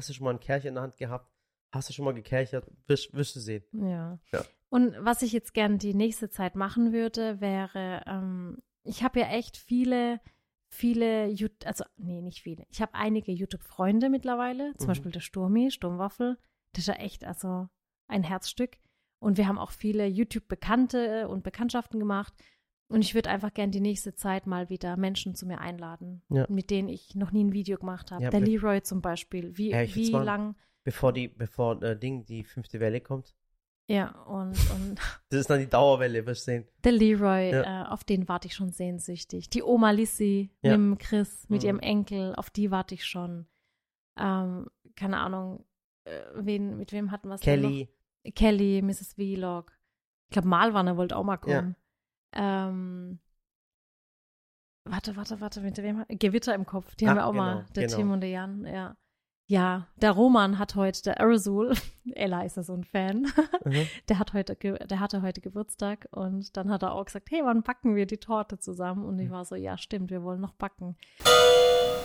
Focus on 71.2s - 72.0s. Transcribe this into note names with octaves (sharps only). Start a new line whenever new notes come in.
B4 D5 D#5 F5 F#5